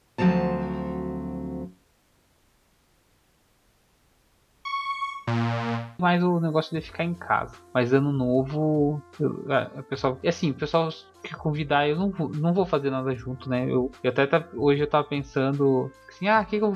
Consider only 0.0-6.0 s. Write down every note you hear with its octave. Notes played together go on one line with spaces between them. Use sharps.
D2 F3 F#3 C4 A5
C#6
A#2